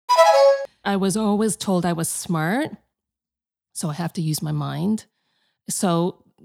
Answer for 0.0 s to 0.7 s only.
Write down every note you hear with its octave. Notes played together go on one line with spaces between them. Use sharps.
B5
E5
G#5
C#5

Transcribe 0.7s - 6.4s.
I was always told I was smart, so I have to use my mind. So